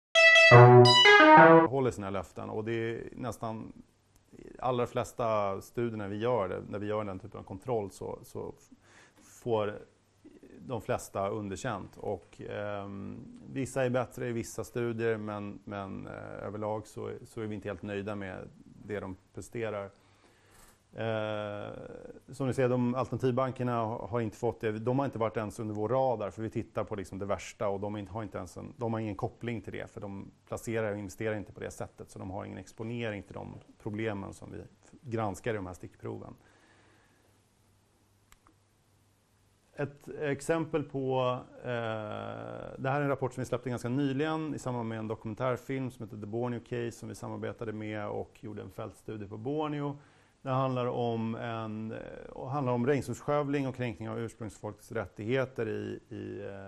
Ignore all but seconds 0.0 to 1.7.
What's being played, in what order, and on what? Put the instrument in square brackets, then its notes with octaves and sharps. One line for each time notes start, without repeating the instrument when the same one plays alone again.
[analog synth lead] E5
E5
B2
B5
G#4
D#4
E3